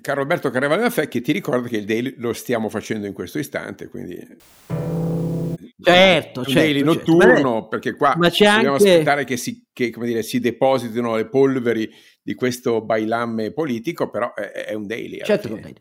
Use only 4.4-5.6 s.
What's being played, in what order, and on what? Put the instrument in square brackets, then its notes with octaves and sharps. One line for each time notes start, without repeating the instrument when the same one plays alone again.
[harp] F1 D3 E3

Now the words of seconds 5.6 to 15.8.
certo, un certo, daily certo. notturno, Ma perché qua dobbiamo anche- aspettare che, si, che, come dire, si depositino le polveri di questo bailamme politico, però è, è un daily. Certo.